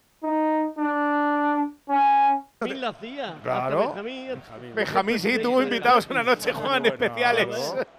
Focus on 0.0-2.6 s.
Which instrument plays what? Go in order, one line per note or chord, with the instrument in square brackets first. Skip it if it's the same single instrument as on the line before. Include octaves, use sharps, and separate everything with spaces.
[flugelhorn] D#4
D4
C#4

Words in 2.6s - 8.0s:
Benjamín te- la hacía. Claro. Benjamín, Benjamín, sí, tuvo invitados una noche, Juan, especiales.